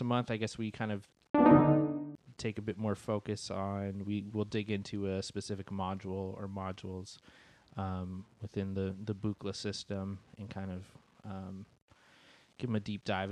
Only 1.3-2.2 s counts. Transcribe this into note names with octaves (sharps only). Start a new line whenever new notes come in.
D4
B3
D#4
D3